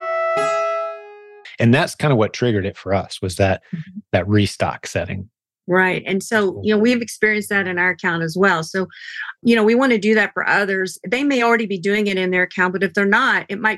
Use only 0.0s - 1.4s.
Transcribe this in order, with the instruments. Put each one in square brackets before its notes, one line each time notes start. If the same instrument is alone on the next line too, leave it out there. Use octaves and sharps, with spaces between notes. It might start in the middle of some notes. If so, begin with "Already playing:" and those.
Already playing: [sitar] F#4 [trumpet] E5
[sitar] G#4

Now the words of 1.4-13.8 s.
And that's kind of what triggered it for us was that mm-hmm. that restock setting. Right. And so, you know, mm-hmm. we've experienced that in our account as well. So, you know, we want to do that for others. They may already be doing it in their account, but if they're not, it might